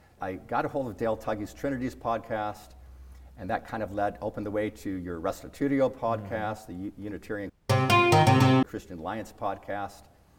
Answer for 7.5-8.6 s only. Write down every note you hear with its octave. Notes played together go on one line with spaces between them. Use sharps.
C3
F4
D#3
C3
C3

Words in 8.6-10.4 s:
Christian Alliance podcast.